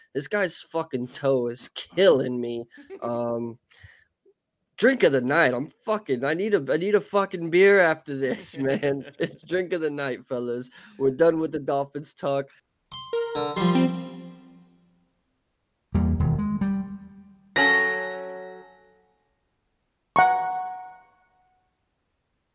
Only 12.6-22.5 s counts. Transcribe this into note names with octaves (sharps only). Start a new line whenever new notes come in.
C6
A#4
D3
F3 G3 C6
C4
E2 G3 A#3
E1 D#2
G#3
G3
F#3 C#4 A4 A#6
F#5 A#5 C#6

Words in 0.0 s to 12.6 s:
This guy's fucking toe is killing me. Um, drink of the night. I'm fucking. I need a. I need a fucking beer after this, man. it's drink of the night, fellas. We're done with the Dolphins talk.